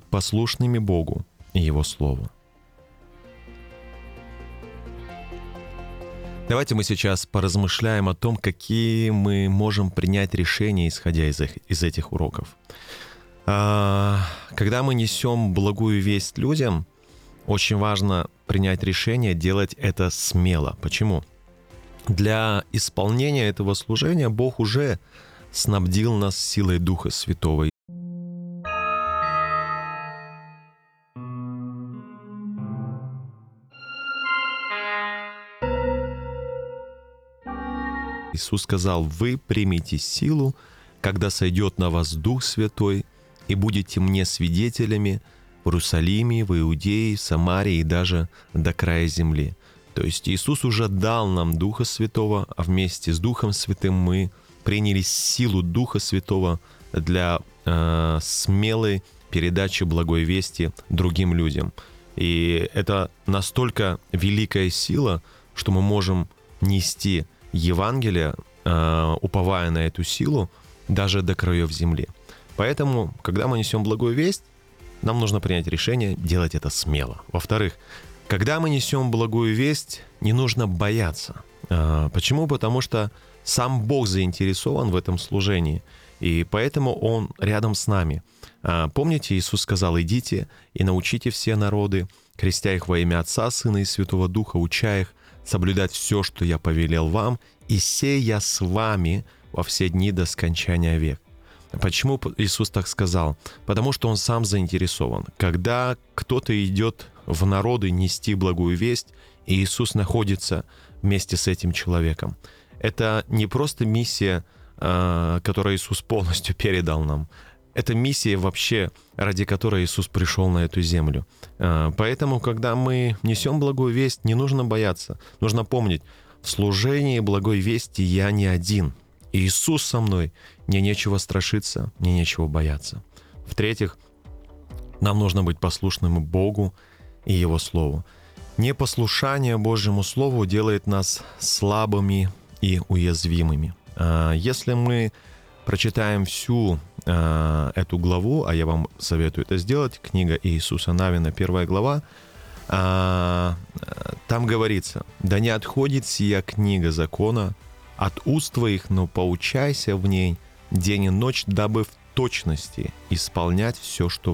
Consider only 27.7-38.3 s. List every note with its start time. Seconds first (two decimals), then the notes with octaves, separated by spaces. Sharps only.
27.88 F3
28.65 D#2 F4 A4 D#5 G#6 D#7 F7
29.22 D#3 A#6 B6 D#7
31.16 B2
31.94 G#3
32.58 A2 C3
33.75 F6
34.24 C6
34.70 G#3
35.62 C2 B3 B4 C5 A#5
37.46 C2 B3 C#4 A#4 G5 D6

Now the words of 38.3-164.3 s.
Иисус сказал, вы примите силу, когда сойдет на вас Дух Святой, и будете мне свидетелями в Иерусалиме, в Иудее, в Самарии и даже до края земли. То есть Иисус уже дал нам Духа Святого, а вместе с Духом Святым мы приняли силу Духа Святого для э, смелой передачи благой вести другим людям. И это настолько великая сила, что мы можем нести Евангелие, э, уповая на эту силу, даже до краев земли. Поэтому, когда мы несем благую весть, нам нужно принять решение делать это смело. Во-вторых, когда мы несем благую весть, не нужно бояться. А, Почему? Потому что сам Бог заинтересован в этом служении, и поэтому Он рядом с нами. А, Помните, Иисус сказал, идите и научите все народы, крестя их во имя Отца, Сына и Святого Духа, уча их соблюдать все, что я повелел вам, и сей я с вами во все дни до скончания век. Почему Иисус так сказал? Потому что Он сам заинтересован. Когда кто-то идет в народы нести благую весть, и Иисус находится вместе с этим человеком. Это не просто миссия, э, которую Иисус полностью передал нам. Это миссия вообще, ради которой Иисус пришел на эту землю. Э, Поэтому, когда мы несем благую весть, не нужно бояться. Нужно помнить, в служении благой вести я не один. Иисус со мной, мне нечего страшиться, мне нечего бояться. В-третьих, нам нужно быть послушным Богу и Его Слову. Непослушание Божьему Слову делает нас слабыми и уязвимыми. А, Если мы прочитаем всю а, эту главу, а я вам советую это сделать, книга Иисуса Навина, первая глава, а, там говорится, «Да не отходит сия книга закона от уст твоих, но поучайся в ней день и ночь, дабы в точности исполнять все, что